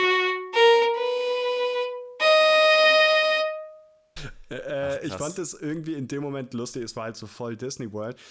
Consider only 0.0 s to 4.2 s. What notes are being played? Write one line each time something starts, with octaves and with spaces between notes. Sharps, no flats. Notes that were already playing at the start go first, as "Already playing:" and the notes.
Already playing: F#4
A#4
B4
D#5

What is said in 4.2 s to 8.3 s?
Äh, Ach, ich fand es irgendwie in dem Moment lustig. Es war halt so voll Disney World.